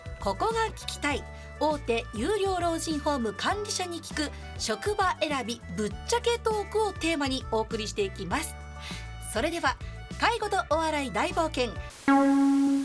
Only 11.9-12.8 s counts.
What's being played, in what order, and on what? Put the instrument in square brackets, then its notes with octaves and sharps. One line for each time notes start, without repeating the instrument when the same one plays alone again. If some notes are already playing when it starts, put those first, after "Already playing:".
[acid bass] C#4